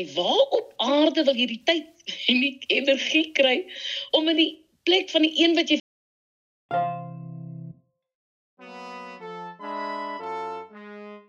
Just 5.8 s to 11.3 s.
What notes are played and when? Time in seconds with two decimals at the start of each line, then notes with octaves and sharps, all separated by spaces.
6.71 C3 E3 C5 F5
8.60 F#3 A#3 B3
9.20 F3 A4
9.60 G#3 D4 E5 B5
10.19 F#2 F4 A4
10.71 G#3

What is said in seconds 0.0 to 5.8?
nie, waar op aarde wil jy die tyd en die energie kry om in die plek van die een wat jy